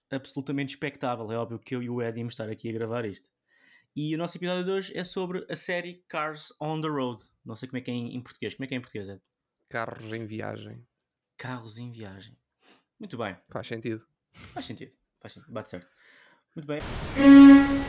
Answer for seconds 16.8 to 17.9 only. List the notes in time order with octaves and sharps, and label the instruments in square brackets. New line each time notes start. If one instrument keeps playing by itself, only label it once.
[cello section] C#4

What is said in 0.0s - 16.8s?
absolutamente espectável. É óbvio que eu e o Ed íamos estar aqui a gravar isto. E o nosso episódio de hoje é sobre a série Cars on the Road. Não sei como é que é em, português. Como é que é em português, Ed? Carros em viagem. Carros em viagem. Muito bem. Faz sentido. Faz sentido. Faz sentido. Bate certo. Muito bem.